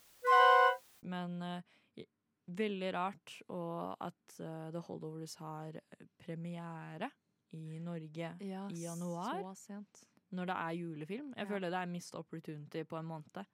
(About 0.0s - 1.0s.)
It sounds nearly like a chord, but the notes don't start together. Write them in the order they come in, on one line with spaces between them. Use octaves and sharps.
B4 C6 F#5 B5 C5